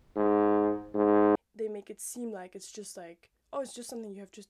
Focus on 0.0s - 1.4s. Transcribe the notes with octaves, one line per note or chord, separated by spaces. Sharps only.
G#2
G#2